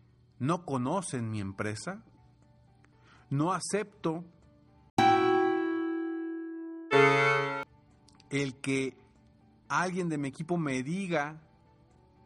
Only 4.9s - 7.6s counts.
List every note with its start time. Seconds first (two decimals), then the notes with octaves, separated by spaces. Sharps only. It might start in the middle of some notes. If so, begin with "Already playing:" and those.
4.98 E4 F#4 G5
6.92 C#3 A4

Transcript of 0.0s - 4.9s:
no conocen mi empresa no acepto